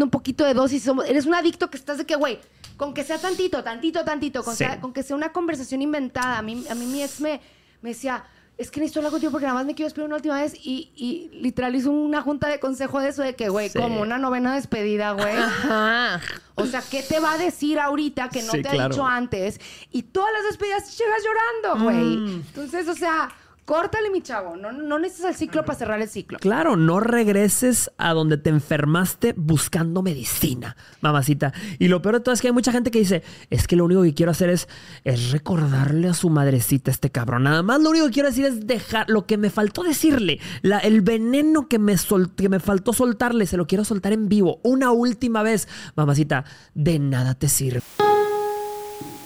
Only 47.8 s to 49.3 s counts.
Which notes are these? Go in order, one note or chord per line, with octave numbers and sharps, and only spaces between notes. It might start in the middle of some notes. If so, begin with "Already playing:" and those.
G#4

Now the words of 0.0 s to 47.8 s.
un poquito de dosis. Somos- eres un adicto que estás de que, güey, con que sea tantito, tantito, tantito, con, Sí. sea- con que sea una conversación inventada. A mí, a mí mi ex me, me decía, es que necesito hablar contigo porque nada más me quiero despedir una última vez. Y, y literal hizo una junta de consejo de eso, de que, güey, Sí. como una novena despedida, güey. Ajá. O sea, ¿qué te va a decir ahorita que no Sí, te ha claro. dicho antes? Y todas las despedidas llegas llorando, güey. Mm. Entonces, o sea, Córtale, mi chavo. No, no necesitas el ciclo para cerrar el ciclo. Claro, no regreses a donde te enfermaste buscando medicina, mamacita. Y lo peor de todo es que hay mucha gente que dice, es que lo único que quiero hacer es, es recordarle a su madrecita este cabrón. Nada más lo único que quiero decir es dejar lo que me faltó decirle, la- el veneno que me, sol- que me faltó soltarle, se lo quiero soltar en vivo una última vez. Mamacita, de nada te sirve.